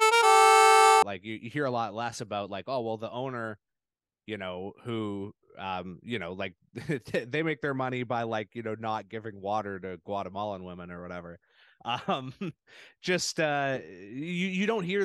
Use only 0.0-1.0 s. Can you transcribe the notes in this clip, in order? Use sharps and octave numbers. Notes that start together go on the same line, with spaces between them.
A4
A#4
G4 A4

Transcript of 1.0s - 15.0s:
like you, you hear a lot less about like oh well the owner you know who um you know like they make their money by like you know not giving water to guatemalan women or whatever. Um just uh you you don't hear